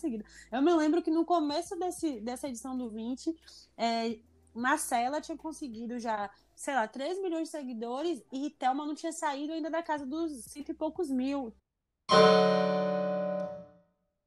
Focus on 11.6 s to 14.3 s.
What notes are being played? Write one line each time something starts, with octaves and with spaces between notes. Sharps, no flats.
D3 F#3 D#4 C6 C#6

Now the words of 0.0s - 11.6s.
seguida. Eu me lembro que no começo desse, dessa edição do 20, é, Marcela tinha conseguido já, sei lá, 3 milhões de seguidores e Thelma não tinha saído ainda da casa dos cento e poucos mil.